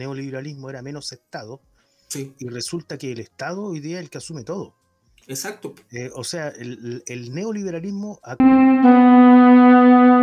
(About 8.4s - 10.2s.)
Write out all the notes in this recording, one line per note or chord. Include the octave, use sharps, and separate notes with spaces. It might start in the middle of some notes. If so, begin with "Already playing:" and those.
Already playing: C4
B3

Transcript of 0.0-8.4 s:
neoliberalismo era menos Estado. Y resulta que el Estado hoy día es el que asume todo. Exacto. Eh, o sea, el, neoliberalismo